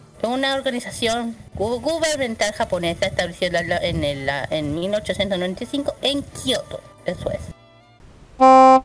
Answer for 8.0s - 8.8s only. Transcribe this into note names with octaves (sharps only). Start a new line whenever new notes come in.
C4